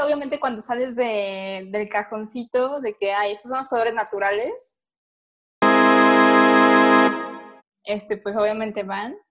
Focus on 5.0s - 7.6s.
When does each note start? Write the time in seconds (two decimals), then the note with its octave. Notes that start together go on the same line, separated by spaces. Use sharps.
5.62 G#3 C4 E4 G#4 A#4 D#5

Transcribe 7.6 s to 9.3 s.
este, pues obviamente van